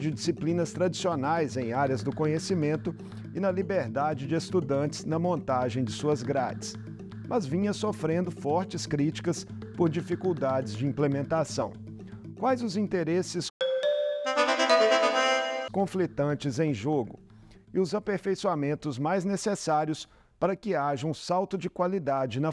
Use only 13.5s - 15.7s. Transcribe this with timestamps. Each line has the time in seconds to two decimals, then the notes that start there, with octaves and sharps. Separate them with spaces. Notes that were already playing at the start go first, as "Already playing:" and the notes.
13.61 C5
13.83 D5
14.26 C4
14.37 B3 D4
14.47 C4 E4
14.58 C4 E4
14.69 B3 E5
14.80 A3
14.91 C4 E4
15.02 B3 D4
15.12 C4